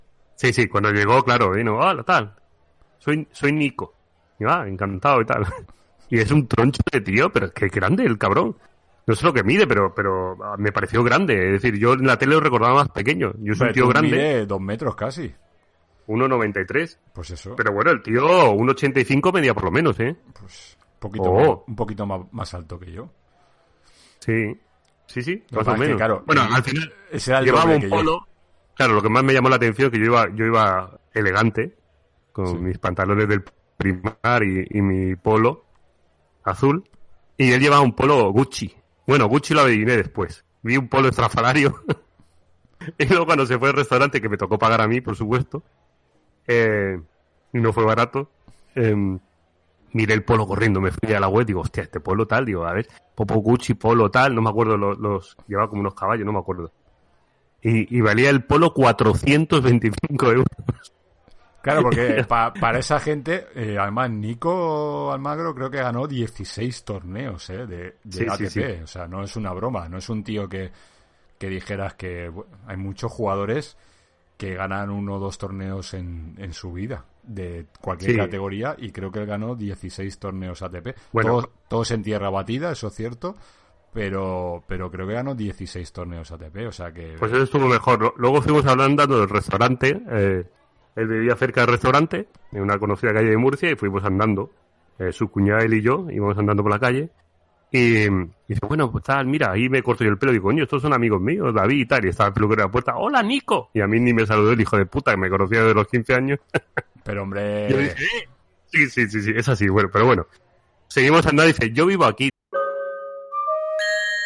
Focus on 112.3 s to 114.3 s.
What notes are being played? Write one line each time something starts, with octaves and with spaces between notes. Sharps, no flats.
G#4 C#5 D#6
D6
D#5
G#6 A#6 G7